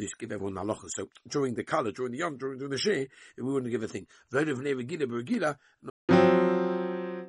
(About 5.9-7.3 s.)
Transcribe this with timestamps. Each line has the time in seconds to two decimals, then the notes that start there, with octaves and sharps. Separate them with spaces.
6.09 F3 F#3 C4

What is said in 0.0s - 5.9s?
they used to give everyone halacha. So during the kala, during the yom, during, during the share, we wouldn't give a thing. And